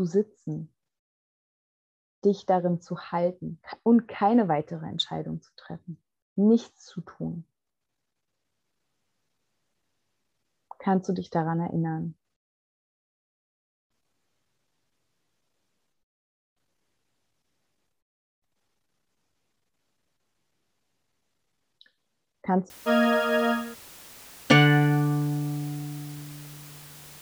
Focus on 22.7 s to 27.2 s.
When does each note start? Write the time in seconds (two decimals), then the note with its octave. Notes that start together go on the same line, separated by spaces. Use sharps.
22.86 A#3 D#5 F6 G#6
24.50 D3 D4 D5 F#5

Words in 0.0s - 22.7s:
sitzen, dich darin zu halten und keine weitere Entscheidung zu treffen, nichts zu tun, kannst du dich daran erinnern. Kannst